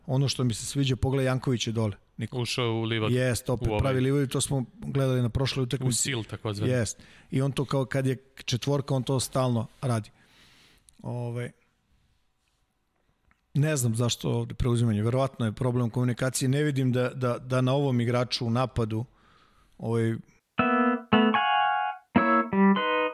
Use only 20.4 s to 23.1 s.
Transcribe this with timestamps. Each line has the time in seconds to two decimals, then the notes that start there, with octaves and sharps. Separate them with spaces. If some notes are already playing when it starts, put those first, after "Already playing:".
20.59 A#3 B3 E5
21.13 A3 B3
21.34 F5 F#5 G#5 C#6
22.16 A#3 E4 C#5 E6
22.53 G3
22.76 D#4 B4 C6